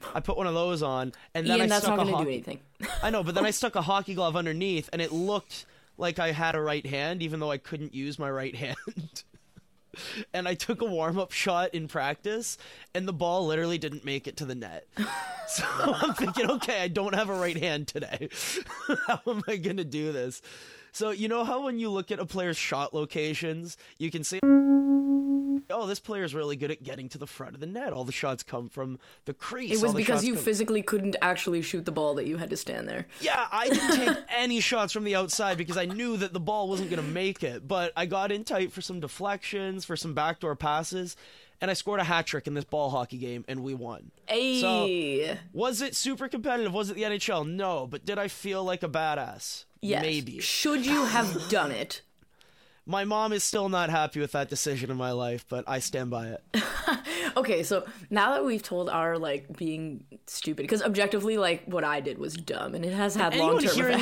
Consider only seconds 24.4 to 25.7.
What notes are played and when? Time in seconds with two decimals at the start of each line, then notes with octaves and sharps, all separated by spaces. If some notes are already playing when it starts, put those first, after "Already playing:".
24.43 C#4